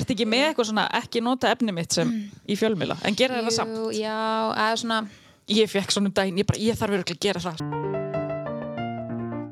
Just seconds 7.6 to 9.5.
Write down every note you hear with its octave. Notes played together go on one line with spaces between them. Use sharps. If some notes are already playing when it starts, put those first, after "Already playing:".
Already playing: D3
A#4
G3
E5
D3 E5
E5
A#3 D5
D5
A#2 F5
E5
A#2
F4
D4